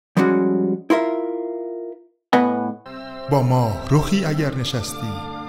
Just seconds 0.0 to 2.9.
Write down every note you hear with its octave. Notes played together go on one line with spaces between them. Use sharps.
F3 G3 G#3 C#4 F#4
E4 F4 A#4 E5
A2 B3 B4 D#5 F#5 G#5